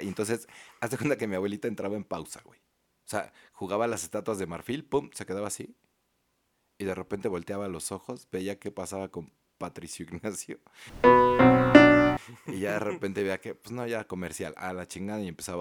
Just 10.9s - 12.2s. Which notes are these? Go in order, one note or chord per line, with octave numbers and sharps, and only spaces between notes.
B2 B3
B1 C4
B1 D4